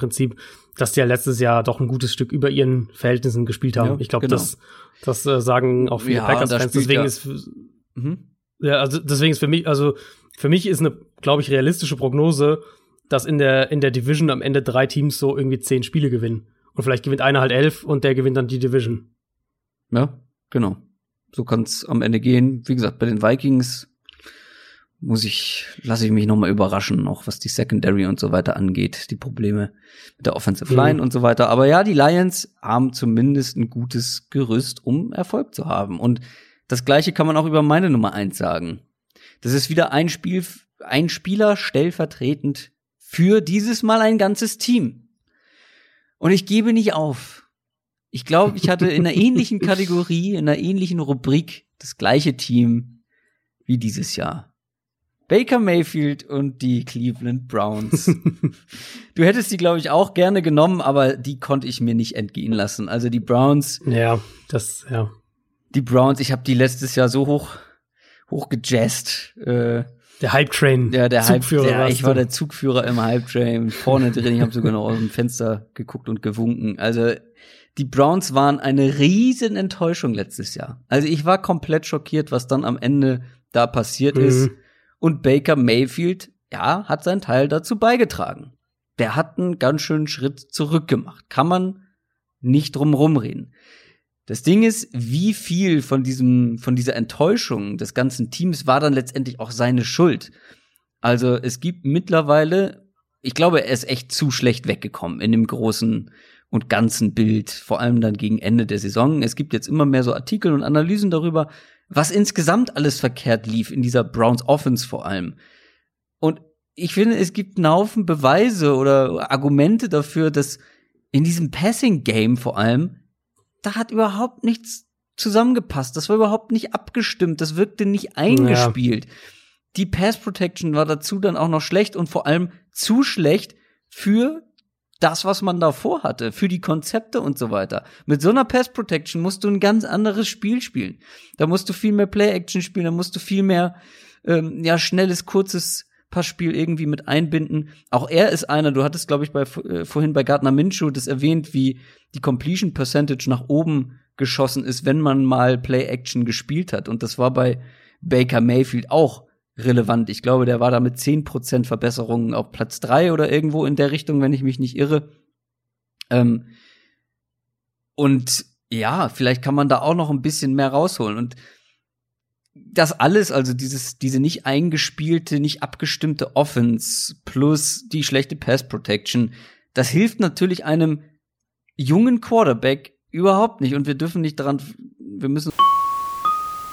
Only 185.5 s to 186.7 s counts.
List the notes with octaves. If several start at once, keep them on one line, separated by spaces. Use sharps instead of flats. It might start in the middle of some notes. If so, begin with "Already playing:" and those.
C#6
D#6